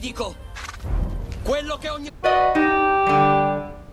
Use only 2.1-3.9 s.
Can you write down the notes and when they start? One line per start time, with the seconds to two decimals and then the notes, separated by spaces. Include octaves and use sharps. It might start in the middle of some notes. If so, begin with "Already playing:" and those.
2.24 F#4 B4 D5 D#5
2.55 D#4 G4
3.06 D3 G3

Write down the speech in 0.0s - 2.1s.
dico quello che ogni